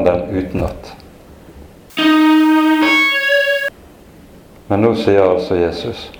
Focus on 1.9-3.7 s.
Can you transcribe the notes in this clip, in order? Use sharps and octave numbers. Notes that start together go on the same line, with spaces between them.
D#4
C#5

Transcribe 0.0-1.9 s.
den utenat.